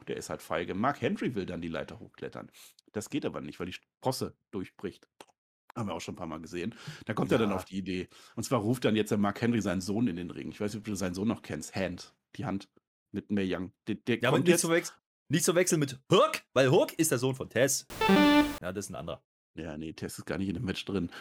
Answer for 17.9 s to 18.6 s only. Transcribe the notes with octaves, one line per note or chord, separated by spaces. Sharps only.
A4
G3
D4